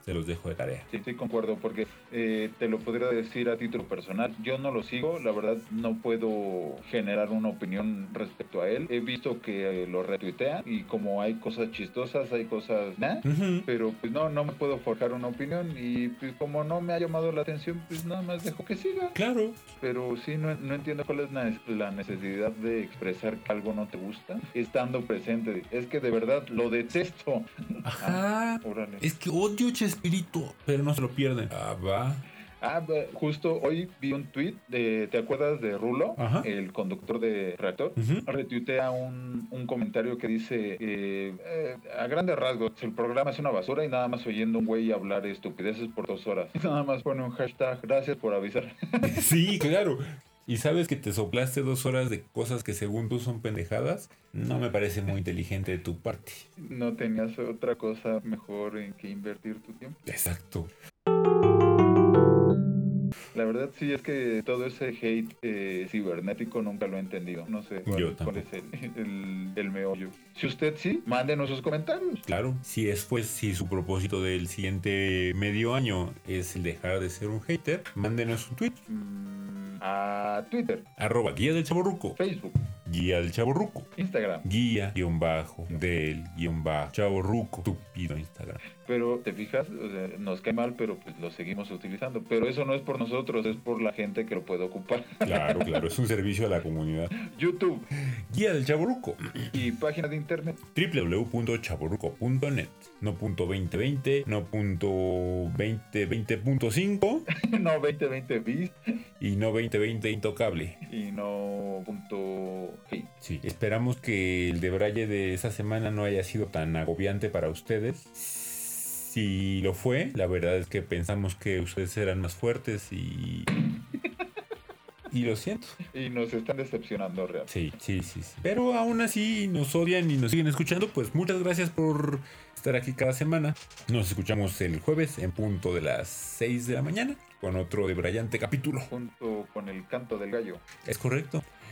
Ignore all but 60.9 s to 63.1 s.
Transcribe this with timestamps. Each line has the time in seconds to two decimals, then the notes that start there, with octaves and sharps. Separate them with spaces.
61.07 F3 G4 A4
61.25 F#4 G#4
61.43 G#2 F4 G4
61.61 F4
61.79 F#3 E4 F#4
61.96 F4 G4
62.14 C#3 A4 B4
62.50 G3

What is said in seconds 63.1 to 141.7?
La verdad sí es que todo ese hate eh, cibernético nunca lo he entendido. No sé cuál, Yo cuál es el, el, el meollo. Si usted sí, mándenos sus comentarios. Claro, si es pues, si su propósito del siguiente medio año es el dejar de ser un hater, mándenos un tweet. Mm, a Twitter, Arroba guía del chaborruco. Facebook, Guía del chaborruco. Instagram. Guía guion bajo del guion bajo chaborruco. Estúpido Instagram. Pero te fijas, O sea, nos cae mal, pero pues lo seguimos utilizando. Pero eso no es por nosotros, es por la gente que lo puede ocupar. Claro, claro, es un servicio a la comunidad. YouTube Guía del chaborruco. y página de internet. www.chaborruco.net no punto 2020 no punto 2020.5 no 2020 bis y no 2020 intocable. Y no punto sí esperamos que el debraye de esa semana no haya sido tan agobiante para ustedes. Si lo fue la verdad es que pensamos que ustedes eran más fuertes y y lo siento Y nos están decepcionando real. Sí, sí, sí, sí. Pero aún así nos odian y nos siguen escuchando. Pues muchas gracias por estar aquí cada semana. Nos escuchamos el jueves en punto de las 6 de la mañana con otro de brillante capítulo. Junto con el canto del gallo. Es correcto.